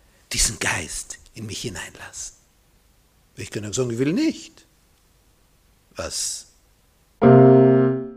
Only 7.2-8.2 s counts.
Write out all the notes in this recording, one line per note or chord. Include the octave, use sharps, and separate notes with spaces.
C3 A#3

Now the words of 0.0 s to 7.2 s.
diesen Geist in mich hineinlassen. Ich kann auch sagen, ich will nicht, was